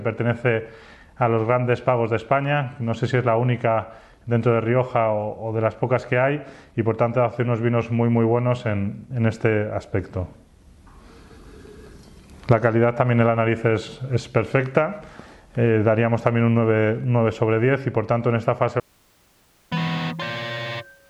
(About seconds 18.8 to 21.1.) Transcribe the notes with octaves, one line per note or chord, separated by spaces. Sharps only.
D#3 E3 B3
F4 C#5 D5 G6